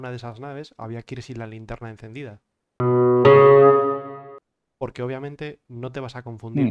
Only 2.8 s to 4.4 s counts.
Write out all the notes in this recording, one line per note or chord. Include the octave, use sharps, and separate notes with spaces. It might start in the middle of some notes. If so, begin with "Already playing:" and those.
Already playing: B2
C#3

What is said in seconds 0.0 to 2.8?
una de esas naves había que ir sin la linterna encendida.